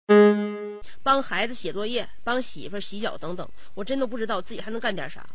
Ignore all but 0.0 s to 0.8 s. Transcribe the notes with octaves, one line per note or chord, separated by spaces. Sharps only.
G#3